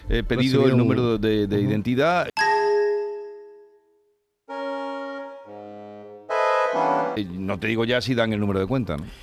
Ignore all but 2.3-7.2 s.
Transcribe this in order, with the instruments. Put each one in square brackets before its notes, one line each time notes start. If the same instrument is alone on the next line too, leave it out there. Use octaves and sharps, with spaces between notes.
[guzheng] E4 G#4 [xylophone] A5 G#6 A#6
[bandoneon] C#4 A#4
G#2
A4 B4 C5 D#5 E5 G#5
E3 G3 A#3 B3 C#4 D4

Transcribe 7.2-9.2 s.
No te digo ya si dan el número de cuenta.